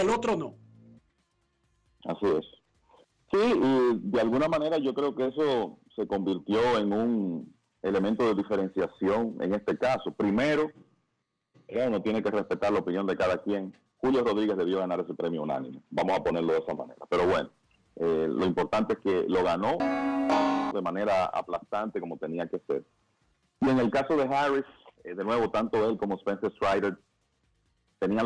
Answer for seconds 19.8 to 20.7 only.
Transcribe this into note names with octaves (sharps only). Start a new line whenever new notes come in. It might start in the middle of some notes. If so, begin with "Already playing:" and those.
Already playing: E3 B3 C#4 E4
D#3 G#3 B3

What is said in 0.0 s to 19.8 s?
el otro no. Así es. Sí, y de alguna manera yo creo que eso se convirtió en un elemento de diferenciación en este caso. Primero, uno tiene que respetar la opinión de cada quien Julio Rodríguez debió ganar ese premio unánime. Vamos a ponerlo de esa manera. Pero bueno, eh, lo importante es que lo ganó